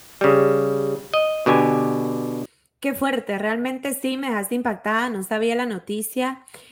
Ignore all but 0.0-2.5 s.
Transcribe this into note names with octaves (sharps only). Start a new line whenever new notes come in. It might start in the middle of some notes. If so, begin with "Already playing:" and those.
C#3 G3
D#5
B2 D3 G4 G#5